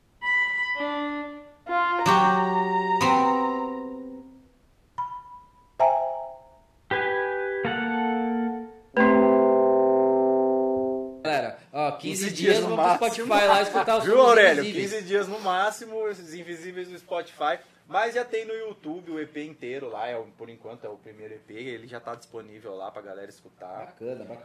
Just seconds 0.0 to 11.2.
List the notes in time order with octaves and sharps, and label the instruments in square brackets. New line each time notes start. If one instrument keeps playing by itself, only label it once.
[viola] B5
D4
[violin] F4
[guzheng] F#3 G4 C#5 [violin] A#5
[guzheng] B3 C4
[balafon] B5
C5 E5 G5 G#5 A#5
[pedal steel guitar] G4 B4 G#5
A#3 A4 F#5
[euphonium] C3 [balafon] A3 C4 [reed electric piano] B4 C6